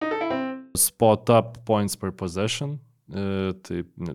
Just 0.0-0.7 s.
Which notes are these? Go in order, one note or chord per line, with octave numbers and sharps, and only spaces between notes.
D#4
A4
E4
C4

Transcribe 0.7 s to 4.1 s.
spot up points per possession. Uh, tai